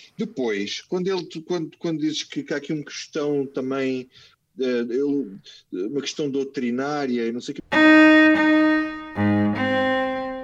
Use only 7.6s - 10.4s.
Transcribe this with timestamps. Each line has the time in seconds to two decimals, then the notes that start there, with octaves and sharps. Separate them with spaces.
7.72 D#4
8.37 D#4
9.16 G#2
9.56 C4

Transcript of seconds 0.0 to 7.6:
Depois, quando ele quando, quando dizes que, que há aqui uma questão também ele, uma questão doutrinária, não sei o que.